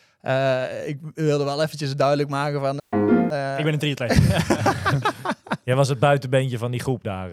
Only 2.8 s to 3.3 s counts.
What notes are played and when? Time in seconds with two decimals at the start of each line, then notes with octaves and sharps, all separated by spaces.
2.93 G#2
3.08 F3 A#3 F4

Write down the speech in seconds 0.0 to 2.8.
eh, ik wilde wel eventjes duidelijk maken van...